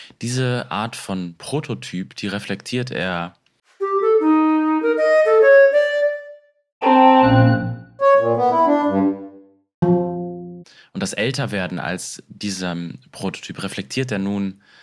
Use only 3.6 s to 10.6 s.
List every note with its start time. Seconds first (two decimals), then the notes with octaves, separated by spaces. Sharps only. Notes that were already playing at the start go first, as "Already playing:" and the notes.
3.81 G4
4.02 A4
4.20 D#4
4.83 A#4
4.97 D#5
5.26 A4
5.42 C#5
5.72 D5
6.82 C4 G5 A5 A#5
7.22 A#1 A#3 C#4 F#6
8.01 C#5
8.19 A#2
8.37 B3
8.50 E4
8.66 D4
8.86 G2
9.82 F3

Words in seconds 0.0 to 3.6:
diese Art von Prototyp, die reflektiert er